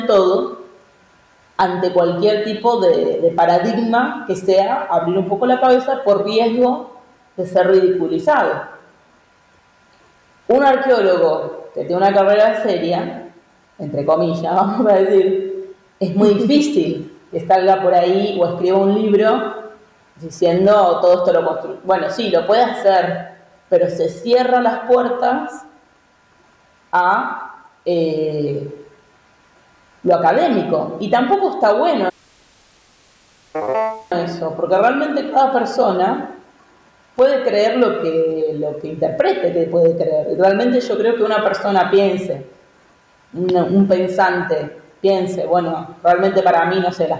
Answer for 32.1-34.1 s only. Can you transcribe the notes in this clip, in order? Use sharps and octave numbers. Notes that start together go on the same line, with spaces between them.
D#3
G#2
C3
A3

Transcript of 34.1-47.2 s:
eso, porque realmente cada persona puede creer lo que, lo que interprete que puede creer. Realmente yo creo que una persona piense, un, pensante, piense, bueno, realmente para mí, no sé, las